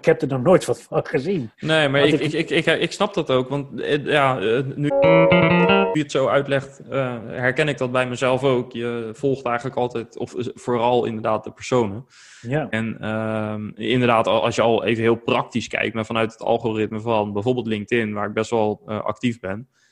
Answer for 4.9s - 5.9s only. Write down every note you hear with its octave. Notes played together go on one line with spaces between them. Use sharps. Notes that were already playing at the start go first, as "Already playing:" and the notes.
Already playing: A#3 C#4 G4
E3 E4 A#4
F3 E4
E3
F3
A#4 E5
G3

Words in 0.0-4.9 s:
ik heb er nog nooit wat van gezien. Nee, maar ik, ik, ik, ik, ik, snap dat ook, want eh, ja, eh, nu